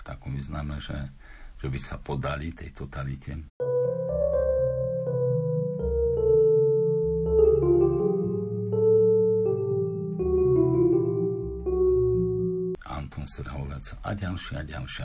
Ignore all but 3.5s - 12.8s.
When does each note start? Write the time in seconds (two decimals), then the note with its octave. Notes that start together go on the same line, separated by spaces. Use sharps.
3.60 C3 B4
3.85 E3 C5
4.09 C#2 D5
4.21 C#5
4.33 C#2 C5
4.58 C3
4.83 E3
5.07 C3 B4
5.30 D#3
5.56 F#3
5.79 C#2 A#4
6.05 C3
6.17 A4
6.29 D#3
6.53 C#3
6.77 E3
7.02 C#2
7.26 C#2 A4
7.39 G#4
7.44 G4
7.51 C#3
7.63 F4
7.76 E3
7.81 G4
8.00 F#3 G#4
8.24 A2
8.48 F#3
8.73 A2 A4
8.98 F#3
9.22 A2
9.46 C3 G4
9.70 E3
9.95 G3
10.19 D2 F#4
10.38 F#4
10.44 C3
10.56 E4
10.68 E3
10.75 F4
10.92 A#2 G4
11.17 F3
11.41 C2
11.66 C2 F#4
11.91 A#2
12.14 F3
12.39 F3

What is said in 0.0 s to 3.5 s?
v takom význame, že, že by sa podali tej totalite